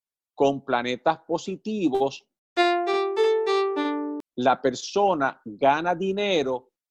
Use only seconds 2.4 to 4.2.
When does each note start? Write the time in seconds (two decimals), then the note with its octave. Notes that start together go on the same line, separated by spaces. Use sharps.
2.57 F4
2.87 G4
3.17 A4
3.47 G4
3.77 D4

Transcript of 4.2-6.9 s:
la persona gana dinero